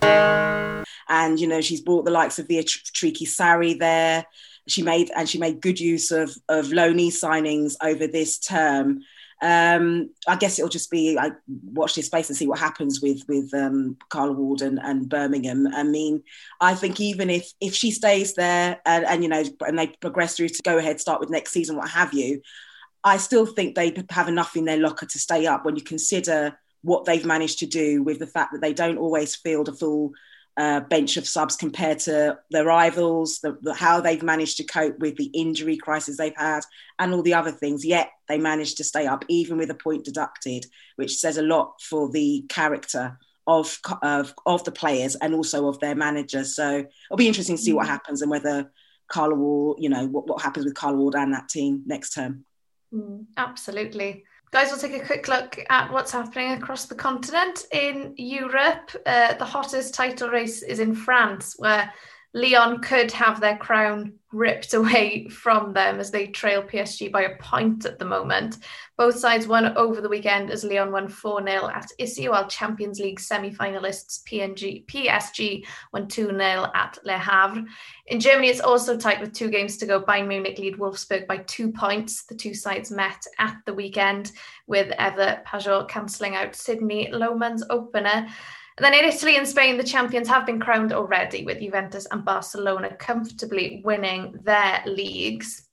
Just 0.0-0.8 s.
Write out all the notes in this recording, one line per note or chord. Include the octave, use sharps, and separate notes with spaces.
D#3 G#3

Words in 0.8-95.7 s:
and you know she's brought the likes of Veatriki Sarri there. She made and she made good use of of loanee signings over this term. Um, I guess it'll just be I watch this space and see what happens with with um, Carla Ward and, and Birmingham. I mean, I think even if if she stays there and, and you know and they progress through to go ahead start with next season, what have you, I still think they have enough in their locker to stay up when you consider what they've managed to do with the fact that they don't always field a full uh, bench of subs compared to their rivals, the, the, how they've managed to cope with the injury crisis they've had, and all the other things. Yet they managed to stay up, even with a point deducted, which says a lot for the character of of, of the players and also of their managers. So it'll be interesting to see what mm. happens and whether Carla Ward, you know, what, what happens with Carla Ward and that team next term. Mm, absolutely. Guys, we'll take a quick look at what's happening across the continent. In Europe, uh, the hottest title race is in France, where Lyon could have their crown ripped away from them as they trail PSG by a point at the moment. Both sides won over the weekend as Lyon won 4 0 at Issy, while Champions League semi finalists PSG won 2 0 at Le Havre. In Germany, it's also tight with two games to go. Bayern Munich lead Wolfsburg by two points. The two sides met at the weekend with Ewa Pajor cancelling out Sydney Lohmann's opener. And then in Italy and Spain, the champions have been crowned already, with Juventus and Barcelona comfortably winning their leagues.